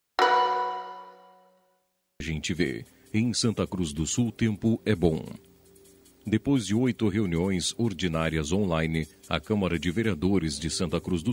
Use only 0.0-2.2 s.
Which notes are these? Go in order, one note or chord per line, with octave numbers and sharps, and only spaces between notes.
F#3 B4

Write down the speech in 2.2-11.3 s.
gente vê. Em Santa Cruz do Sul, tempo é bom. Depois de oito reuniões ordinárias online, a Câmara de Vereadores de Santa Cruz do